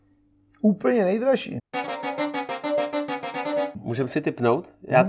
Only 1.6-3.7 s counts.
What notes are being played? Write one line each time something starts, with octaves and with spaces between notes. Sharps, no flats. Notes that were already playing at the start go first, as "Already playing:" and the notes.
B3 C#4
C#4
A#3 C4
B3 C#4
C4 D4
B3 C#4
A#3 C4
C4 D4
A#3 C4
C4 D4
B3 C#4
A#3 C4
B3 C#4
C4 D4
B3 C#4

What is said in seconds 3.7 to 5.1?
Můžeme si typnout? Já hmm.